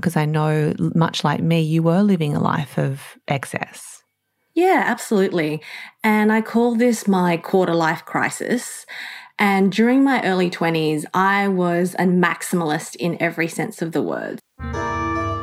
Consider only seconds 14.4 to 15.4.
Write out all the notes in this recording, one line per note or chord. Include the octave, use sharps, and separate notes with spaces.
D#2 C3 A#3 C4
G2 E4 G#4 A#4 D5
E5